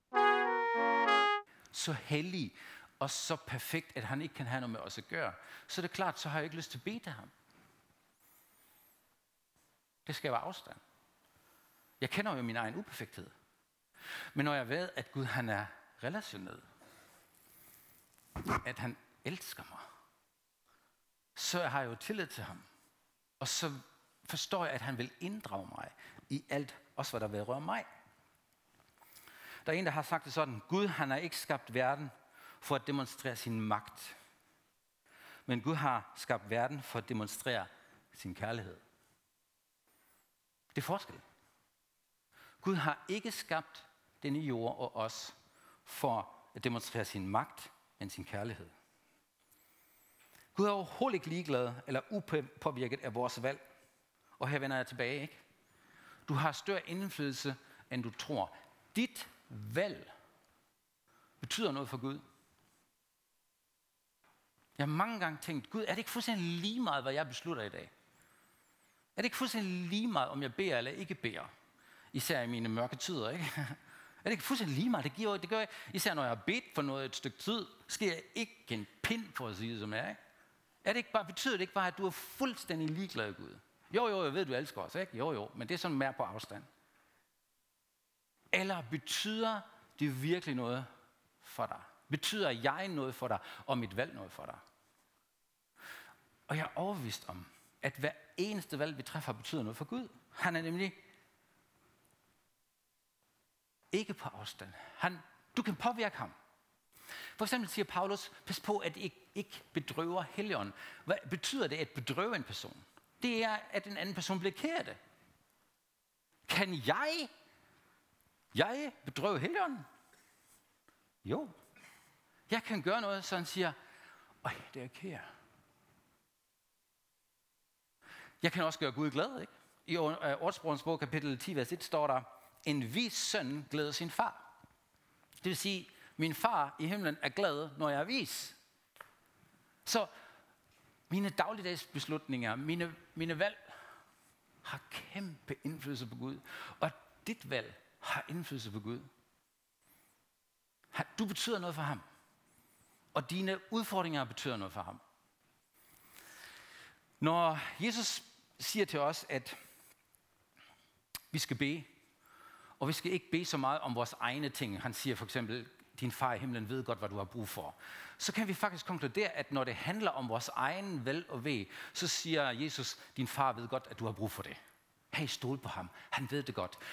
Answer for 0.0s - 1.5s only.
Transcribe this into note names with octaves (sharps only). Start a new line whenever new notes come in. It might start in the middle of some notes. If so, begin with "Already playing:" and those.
B3 F#4 G#4
A#4
A#3 C#4 F4
G#4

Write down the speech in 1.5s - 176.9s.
så hellig og så perfekt, at han ikke kan have noget med os at gøre, så er det klart, så har jeg ikke lyst til at bede til ham. Det skal afstand. Jeg kender jo min egen uperfekthed. Men når jeg ved, at Gud han er relationel, at han elsker mig, så har jeg jo tillid til ham. Og så forstår jeg, at han vil inddrage mig i alt, også hvad der vedrører mig. Der er en, der har sagt det sådan, Gud han har ikke skabt verden for at demonstrere sin magt. Men Gud har skabt verden for at demonstrere sin kærlighed. Det er forskel. Gud har ikke skabt denne jord og os for at demonstrere sin magt, men sin kærlighed. Gud er overhovedet ikke ligeglad eller upåvirket af vores valg. Og her vender jeg tilbage, ikke? Du har større indflydelse, end du tror. Dit valg betyder noget for Gud. Jeg har mange gange tænkt, Gud, er det ikke fuldstændig lige meget, hvad jeg beslutter i dag? Er det ikke fuldstændig lige meget, om jeg beder eller ikke beder? Især i mine mørke tider, ikke? Er det ikke fuldstændig lige meget? Det, giver, det gør jeg, især når jeg har bedt for noget et stykke tid, sker jeg ikke en pind, for at sige det som er. Ikke? Er det ikke bare, betyder det ikke bare, at du er fuldstændig ligeglad, Gud? Jo, jo, jeg ved, du elsker os, ikke? Jo, jo, men det er sådan mere på afstand. Eller betyder det virkelig noget for dig? Betyder jeg noget for dig, og mit valg noget for dig? Og jeg er overbevist om, at hver eneste valg, vi træffer, betyder noget for Gud. Han er nemlig ikke på afstand. Han, du kan påvirke ham. For eksempel siger Paulus, pas på, at I ikke, bedrøver helligånden. Hvad betyder det at bedrøve en person? Det er, at en anden person bliver ked af det. Kan jeg, jeg bedrøve helligånden? Jo. Jeg kan gøre noget, så han siger, Øj, det er kære. Jeg kan også gøre Gud glad, ikke? I øh, Ordsprogens bog, kapitel 10, vers 1, står der, en vis søn glæder sin far. Det vil sige, min far i himlen er glad, når jeg er vis. Så mine dagligdags beslutninger, mine, mine valg, har kæmpe indflydelse på Gud. Og dit valg har indflydelse på Gud. Du betyder noget for ham. Og dine udfordringer betyder noget for ham. Når Jesus siger til os, at vi skal bede, og vi skal ikke bede så meget om vores egne ting. Han siger for eksempel, din far i himlen ved godt, hvad du har brug for. Så kan vi faktisk konkludere, at når det handler om vores egen vel og ved, så siger Jesus, din far ved godt, at du har brug for det. Hey, stol på ham. Han ved det godt.